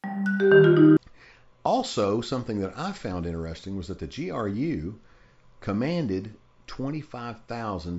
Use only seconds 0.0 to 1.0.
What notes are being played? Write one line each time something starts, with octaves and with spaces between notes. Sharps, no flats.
G3
F#6
G4
D#3
F4
D#4